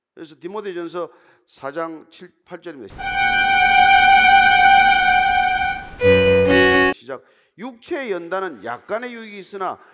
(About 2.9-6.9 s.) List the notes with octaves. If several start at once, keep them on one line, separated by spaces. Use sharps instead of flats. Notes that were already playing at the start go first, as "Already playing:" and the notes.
F#5 G5
F#2 B4
C#4 F#4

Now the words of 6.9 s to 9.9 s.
시작. 육체의 연단은 약간의 유익이 있으나